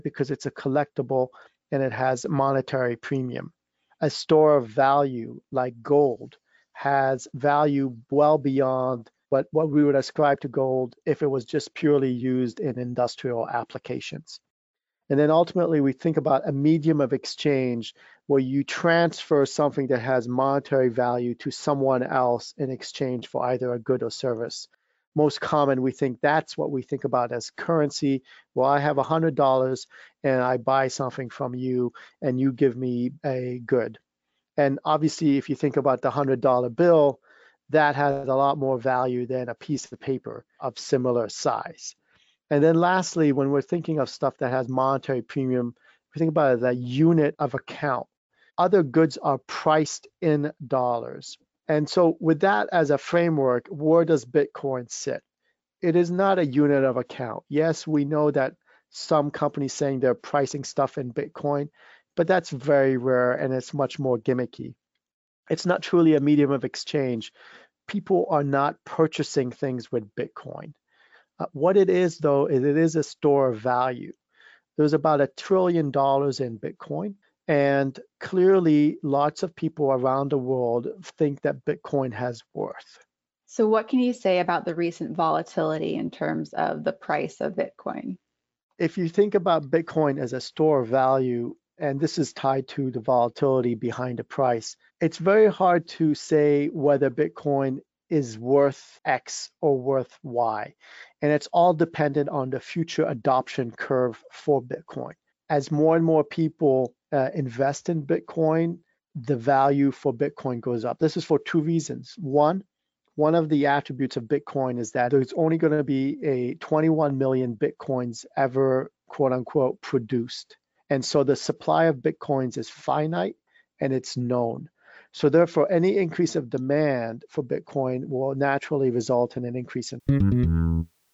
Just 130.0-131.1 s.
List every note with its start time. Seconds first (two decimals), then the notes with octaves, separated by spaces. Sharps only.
130.09 C#3
130.20 G2
130.32 B2
130.43 E2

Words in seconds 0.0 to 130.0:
Because it's a collectible and it has monetary premium. A store of value like gold has value well beyond what, what we would ascribe to gold if it was just purely used in industrial applications. And then ultimately, we think about a medium of exchange where you transfer something that has monetary value to someone else in exchange for either a good or service. Most common, we think that's what we think about as currency. Well, I have $100 and I buy something from you and you give me a good. And obviously, if you think about the $100 bill, that has a lot more value than a piece of paper of similar size. And then lastly, when we're thinking of stuff that has monetary premium, we think about it as a unit of account. Other goods are priced in dollars. And so with that as a framework, where does Bitcoin sit? It is not a unit of account. Yes, we know that some companies saying they're pricing stuff in Bitcoin, but that's very rare and it's much more gimmicky. It's not truly a medium of exchange. People are not purchasing things with Bitcoin. Uh, what it is, though, is it is a store of value. There's about a trillion dollars in Bitcoin. And clearly, lots of people around the world think that Bitcoin has worth. So, what can you say about the recent volatility in terms of the price of Bitcoin? If you think about Bitcoin as a store of value, and this is tied to the volatility behind the price, it's very hard to say whether Bitcoin is worth X or worth Y. And it's all dependent on the future adoption curve for Bitcoin. As more and more people uh, invest in Bitcoin, the value for Bitcoin goes up. This is for two reasons. One, one of the attributes of Bitcoin is that there's only going to be a 21 million Bitcoins ever, quote unquote, produced. And so the supply of Bitcoins is finite and it's known. So therefore, any increase of demand for Bitcoin will naturally result in an increase in